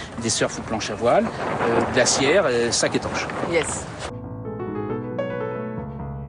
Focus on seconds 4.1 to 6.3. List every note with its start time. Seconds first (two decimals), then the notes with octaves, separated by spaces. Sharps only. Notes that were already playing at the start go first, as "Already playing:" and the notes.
Already playing: A1 B2
4.23 A1
4.45 G#3 A4
4.60 F#4
4.67 G#2
4.75 G#4
4.89 B2 A4
5.04 B4
5.11 F#3
5.19 C#5
5.30 B2 B4
5.40 A4
5.51 A3 B4
5.77 C#2
5.99 C#2